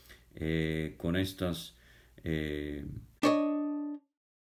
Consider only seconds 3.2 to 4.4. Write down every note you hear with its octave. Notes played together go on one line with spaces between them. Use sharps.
D4 C#5 D#5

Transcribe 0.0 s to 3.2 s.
eh, con estas eh,